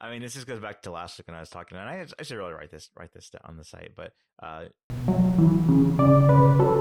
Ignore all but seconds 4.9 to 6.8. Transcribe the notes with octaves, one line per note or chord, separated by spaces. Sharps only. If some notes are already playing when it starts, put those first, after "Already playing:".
Already playing: B2
F#3
E3
C#3
C#3 D5
C#3 B4
F#3 A4